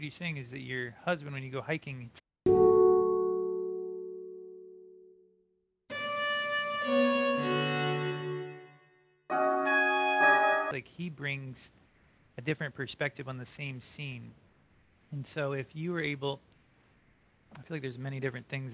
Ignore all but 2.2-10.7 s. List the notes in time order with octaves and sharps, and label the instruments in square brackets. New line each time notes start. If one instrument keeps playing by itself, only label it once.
[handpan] F#4 A4
[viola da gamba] D5
B3 C#5
D3 F#4
[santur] C#4 F#4 D#5
[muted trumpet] G#5
[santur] G3 D4 D#5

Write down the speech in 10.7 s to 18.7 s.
like he brings a different perspective on the same scene and so if you were able I feel like there's many different things